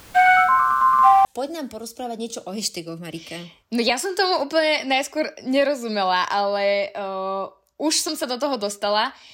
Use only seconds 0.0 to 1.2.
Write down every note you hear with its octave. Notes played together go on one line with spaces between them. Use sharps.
F#5 G6
F#6
E6
C6
D6
D6
C6
D6
C6
G5 D6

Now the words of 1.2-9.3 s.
Poď nám porozprávať niečo o hashtagoch, Marika. No ja som tomu úplne najskôr nerozumela, ale uh, už som sa do toho dostala.